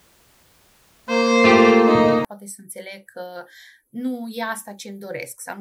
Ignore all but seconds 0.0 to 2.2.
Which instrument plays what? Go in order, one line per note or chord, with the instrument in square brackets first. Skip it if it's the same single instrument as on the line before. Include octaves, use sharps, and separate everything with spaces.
[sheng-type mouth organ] A#3 [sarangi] C5
[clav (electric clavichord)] A3 F4 G4
[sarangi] D#4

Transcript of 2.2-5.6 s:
poate să înțeleg că nu e asta ce îmi doresc sau